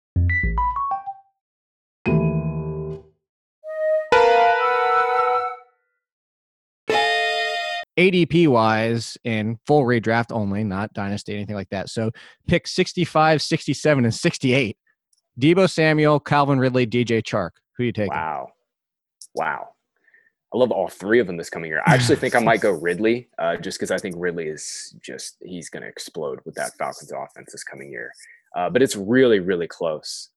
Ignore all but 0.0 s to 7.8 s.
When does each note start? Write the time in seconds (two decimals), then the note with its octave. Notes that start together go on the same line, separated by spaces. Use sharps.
0.16 F2
0.30 B6
0.44 A1
0.58 B5
0.76 C#6
0.91 G5
2.06 D#2 E3 A3 D#7
3.65 D#5
4.12 A#4 B4 F5 A5 A#5
4.60 F#5 E6
6.90 A4 D#5 F5 G#5